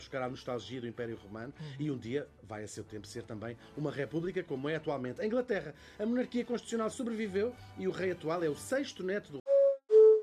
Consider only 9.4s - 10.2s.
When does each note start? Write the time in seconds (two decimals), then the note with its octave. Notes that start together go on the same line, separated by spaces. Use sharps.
9.48 C#5
9.91 A4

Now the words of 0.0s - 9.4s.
buscar a nostalgia do Império Romano e um dia vai a seu tempo ser também uma república como é atualmente. A Inglaterra, a monarquia constitucional sobreviveu e o rei atual é o sexto neto do